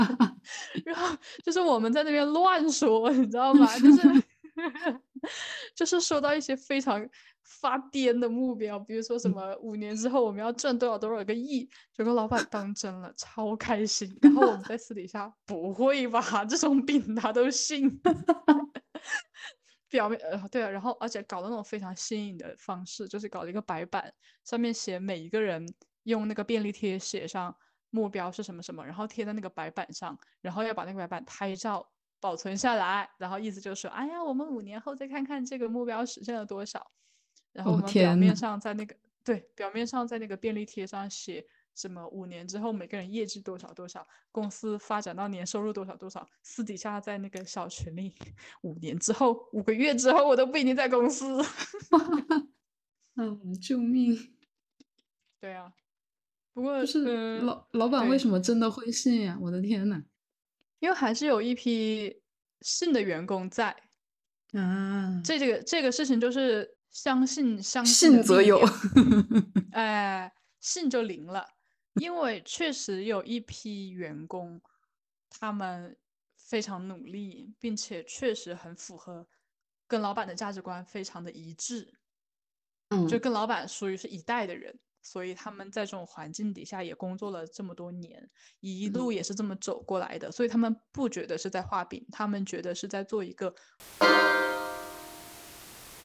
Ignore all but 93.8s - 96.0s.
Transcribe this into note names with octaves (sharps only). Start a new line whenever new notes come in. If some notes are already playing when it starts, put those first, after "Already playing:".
D#4 F4 G4 C5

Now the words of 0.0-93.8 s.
然后就是我们在那边乱说，你知道吗？就是就是说到一些非常发癫的目标，比如说什么五年之后我们要赚多少多少个亿，结果老板当真了，超开心。然后我们在私底下，不会吧？这种饼他都信。表面呃对啊，然后而且搞的那种非常新颖的方式，就是搞了一个白板，上面写每一个人用那个便利贴写上目标是什么什么，然后贴在那个白板上，然后要把那个白板拍照保存下来，然后意思就是说，哎呀，我们五年后再看看这个目标实现了多少，然后我们表面上在那个对表面上在那个便利贴上写。什么五年之后每个人业绩多少多少，公司发展到年收入多少多少，私底下在那个小群里，五年之后五个月之后我都不一定在公司。嗯，救命！对啊，不过是老老板为什么真的会信呀？我的天呐，因为还是有一批信的员工在啊。这这个这个事情就是相信相信则有，哎，信就灵了。因为确实有一批员工，他们非常努力，并且确实很符合跟老板的价值观，非常的一致。嗯，就跟老板属于是一代的人，所以他们在这种环境底下也工作了这么多年，一路也是这么走过来的，所以他们不觉得是在画饼，他们觉得是在做一个